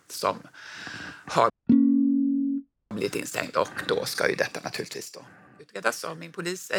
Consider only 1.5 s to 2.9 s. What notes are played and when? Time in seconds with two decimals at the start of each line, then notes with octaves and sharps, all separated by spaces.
1.69 A#3 C#4